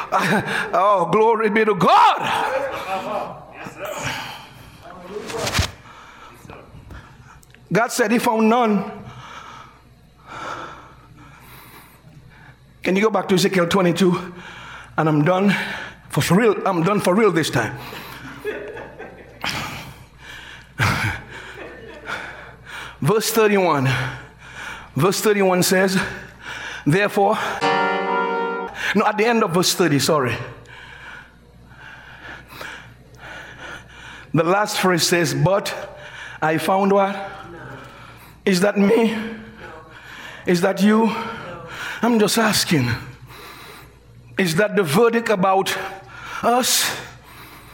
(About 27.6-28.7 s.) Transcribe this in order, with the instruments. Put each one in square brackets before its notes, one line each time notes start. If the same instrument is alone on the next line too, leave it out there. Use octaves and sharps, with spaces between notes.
[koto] F#3 G3 D4 [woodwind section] A#4
[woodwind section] B3 A#4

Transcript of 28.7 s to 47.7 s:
no, at the end of verse 30, sorry. The last phrase says, But I found what? Is that me? Is that you? I'm just asking. Is that the verdict about us?